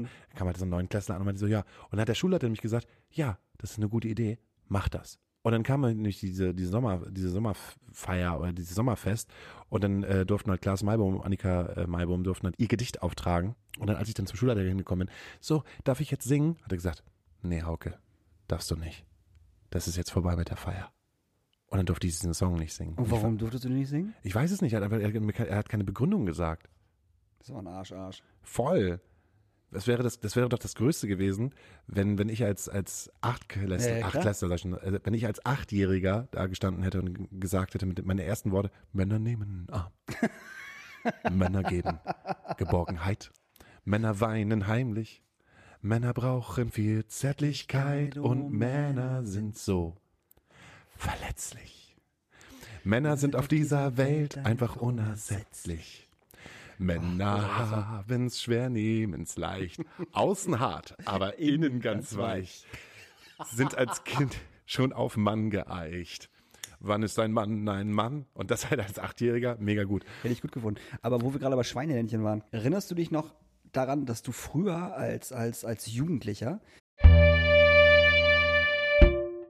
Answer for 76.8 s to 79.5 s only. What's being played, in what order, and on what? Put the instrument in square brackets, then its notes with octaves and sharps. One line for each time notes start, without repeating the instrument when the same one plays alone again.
[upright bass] E2 [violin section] D5
[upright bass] F4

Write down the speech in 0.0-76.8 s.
mhm. kam halt so ein Neunklässler an und meinte so, ja. Und dann hat der Schulleiter nämlich gesagt, ja, das ist eine gute Idee, mach das. Und dann kam nämlich diese, diese Sommer, diese Sommerfeier oder dieses Sommerfest und dann äh, durften halt Klaas Maibaum, Annika äh, Maibaum durften halt ihr Gedicht auftragen. Und dann, als ich dann zum Schulleiter hingekommen bin, so, darf ich jetzt singen? Hat er gesagt, nee, Hauke, darfst du nicht. Das ist jetzt vorbei mit der Feier. Und dann durfte ich diesen Song nicht singen. Und warum durftest du nicht singen? Ich weiß es nicht, er hat, einfach, er hat keine Begründung gesagt. Das war ein Arsch, Arsch. Voll das wäre das, das wäre doch das Größte gewesen, wenn, wenn ich als, als Achtklässler, ja, Achtklässler, also wenn ich als Achtjähriger da gestanden hätte und gesagt hätte mit meinen ersten Worte, Männer nehmen Arm. Männer geben Geborgenheit. Männer weinen heimlich. Männer brauchen viel Zärtlichkeit und Männer sind so verletzlich. Männer sind auf dieser Welt einfach unersetzlich. Männer haben's schwer, nehmen's leicht. Außen hart, aber innen ganz weich. Sind als Kind schon auf Mann geeicht. Wann ist ein Mann ein Mann? Und das halt als Achtjähriger, mega gut. Hätte ich gut gefunden. Aber wo wir gerade bei Schweinehändchen waren, erinnerst du dich noch daran, dass du früher als, als, als Jugendlicher,